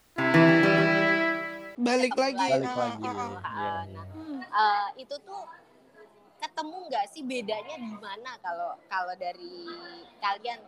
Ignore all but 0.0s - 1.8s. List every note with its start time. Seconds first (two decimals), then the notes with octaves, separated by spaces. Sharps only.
0.18 C3 E4
0.34 E3
0.48 G3
0.63 G3
0.78 G3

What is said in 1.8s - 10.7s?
Balik lagi. Balik lagi. ah, ah. Iya, Ah, iya. nah, eh, itu tuh ketemu nggak sih bedanya di mana kalau kalau dari kalian